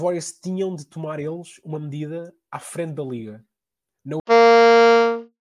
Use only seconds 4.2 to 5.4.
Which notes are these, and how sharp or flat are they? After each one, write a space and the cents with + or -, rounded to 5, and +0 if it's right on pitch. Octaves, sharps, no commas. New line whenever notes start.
A#3 -10